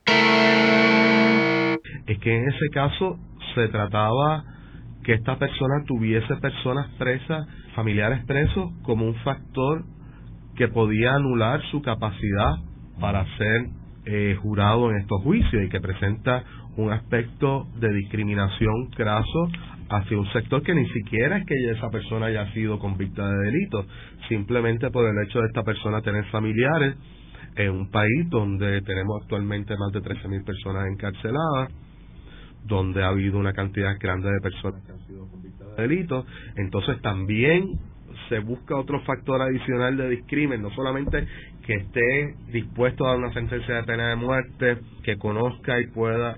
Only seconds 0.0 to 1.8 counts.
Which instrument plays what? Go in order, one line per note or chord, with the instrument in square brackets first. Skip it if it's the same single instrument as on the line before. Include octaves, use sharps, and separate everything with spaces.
[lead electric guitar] A3 [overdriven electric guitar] E4 A#4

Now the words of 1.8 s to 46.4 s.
es que en ese caso se trataba que esta persona tuviese personas presas, familiares presos, como un factor que podía anular su capacidad para ser eh, jurado en estos juicios y que presenta un aspecto de discriminación craso hacia un sector que ni siquiera es que esa persona haya sido convicta de delito, simplemente por el hecho de esta persona tener familiares en un país donde tenemos actualmente más de 13.000 personas encarceladas, donde ha habido una cantidad grande de personas que han sido convictas de delitos, entonces también se busca otro factor adicional de discrimen, no solamente que esté dispuesto a dar una sentencia de pena de muerte, que conozca y pueda